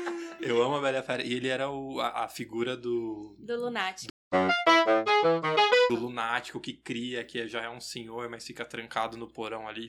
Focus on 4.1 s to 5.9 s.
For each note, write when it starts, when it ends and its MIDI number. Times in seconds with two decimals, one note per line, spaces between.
4.32 4.47 42
4.48 4.59 77
4.66 4.79 64
4.86 4.99 45
5.07 5.19 68
5.22 5.36 52
5.43 5.52 51
5.56 5.65 68
5.71 5.83 71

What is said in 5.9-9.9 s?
do lunático que cria, que já é um senhor, mas fica trancado no porão ali,